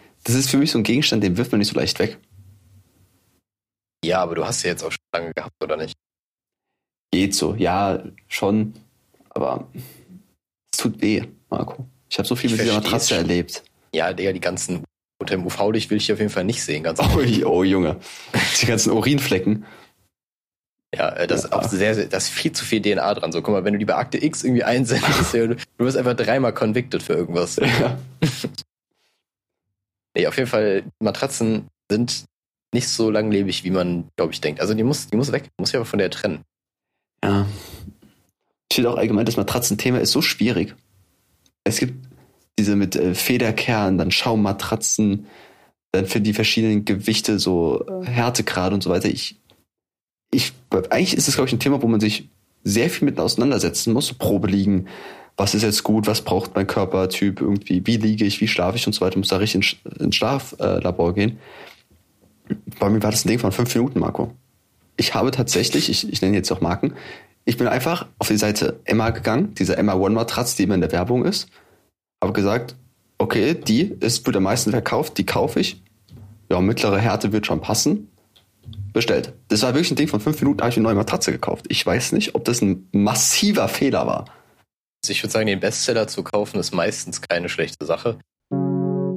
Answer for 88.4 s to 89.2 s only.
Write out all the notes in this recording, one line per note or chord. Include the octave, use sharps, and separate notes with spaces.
C#3 F#3